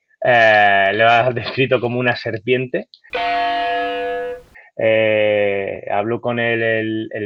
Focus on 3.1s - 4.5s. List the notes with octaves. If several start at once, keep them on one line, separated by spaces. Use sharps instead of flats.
B4 F5